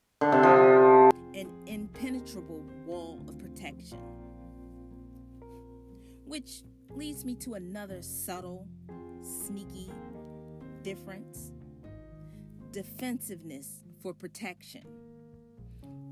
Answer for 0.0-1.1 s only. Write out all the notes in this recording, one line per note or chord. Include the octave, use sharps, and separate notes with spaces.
D3
C3
F3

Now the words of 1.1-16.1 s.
an impenetrable wall of protection. Which leads me to another subtle, sneaky difference defensiveness for protection.